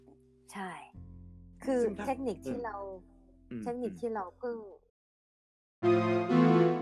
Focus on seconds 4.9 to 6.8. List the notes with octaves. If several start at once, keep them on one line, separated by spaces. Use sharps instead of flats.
A2 F3 F4 C6 D#6
E3 A3 B3 F4 F#4